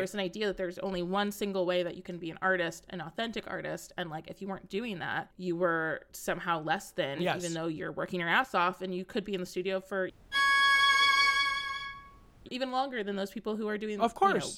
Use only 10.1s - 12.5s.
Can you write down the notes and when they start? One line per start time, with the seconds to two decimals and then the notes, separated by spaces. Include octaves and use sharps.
10.32 C#6 G#6